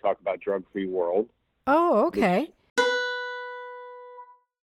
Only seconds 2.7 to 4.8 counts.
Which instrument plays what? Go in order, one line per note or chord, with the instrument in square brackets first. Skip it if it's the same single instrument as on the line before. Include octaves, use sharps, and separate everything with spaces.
[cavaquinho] B4